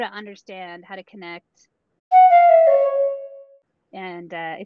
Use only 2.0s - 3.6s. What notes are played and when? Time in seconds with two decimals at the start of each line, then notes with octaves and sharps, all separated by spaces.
2.12 F#5
2.30 F5
2.49 E5
2.67 C#5